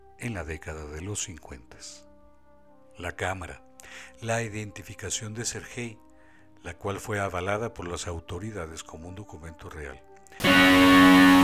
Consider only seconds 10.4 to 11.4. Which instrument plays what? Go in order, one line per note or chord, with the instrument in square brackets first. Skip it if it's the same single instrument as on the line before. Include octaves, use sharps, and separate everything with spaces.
[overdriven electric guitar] F#3 C#4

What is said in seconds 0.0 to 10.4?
en la década de los 50. La cámara, la identificación de Sergei, la cual fue avalada por las autoridades como un documento real,